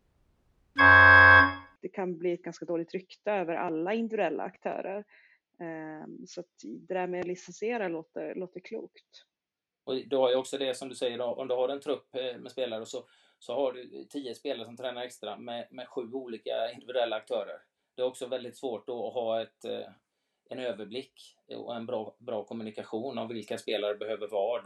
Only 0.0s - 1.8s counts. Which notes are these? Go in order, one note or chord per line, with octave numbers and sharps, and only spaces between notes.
F#2 C5 C#6 G#6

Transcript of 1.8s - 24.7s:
det kan bli ett ganska dåligt rykte över alla individuella aktörer. Eh, så det där med att licensiera låter, låter klokt. Och du har ju också det som du säger, om du har en trupp eh, med spelare så, så har du tio spelare som tränar extra med, med sju olika individuella aktörer. Det är också väldigt svårt då att ha ett, eh, en överblick och en bra, bra kommunikation om vilka spelare behöver vad